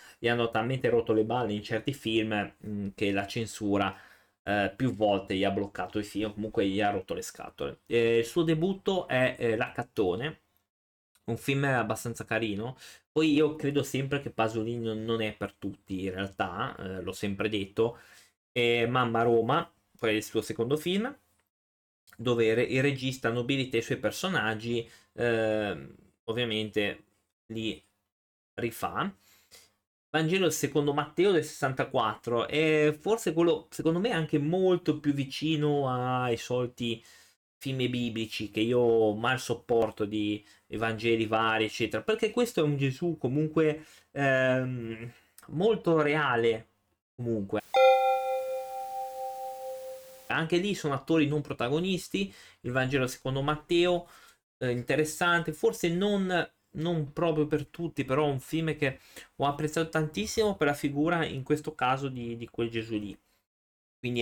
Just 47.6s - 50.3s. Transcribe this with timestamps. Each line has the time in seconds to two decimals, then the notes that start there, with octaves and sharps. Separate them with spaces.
47.74 C5 G5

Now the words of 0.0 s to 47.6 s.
gli hanno talmente rotto le balle in certi film mh, mm, che la censura eh, più volte gli ha bloccato i film, comunque gli ha rotto le scatole. Eh, il suo debutto è eh, L'Accattone, un film abbastanza carino. Poi io credo sempre che Pasolini non è per tutti, in realtà, eh, l'ho sempre detto. E Mamma Roma, poi è il suo secondo film, dove il regista nobilita i suoi personaggi, eh, ovviamente li rifà. Vangelo secondo Matteo del 64 è forse quello, secondo me, anche molto più vicino ai soliti film biblici che io mal sopporto di Evangeli vari, eccetera, perché questo è un Gesù comunque ehm, molto reale. Comunque,